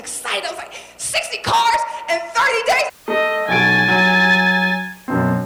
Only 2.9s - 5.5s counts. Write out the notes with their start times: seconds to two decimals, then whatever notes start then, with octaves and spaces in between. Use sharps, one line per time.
3.08 A3 D#5
3.48 B1 F#4 G#5 A6 D7
3.88 F#3 D#7
5.08 F#2 B2 C4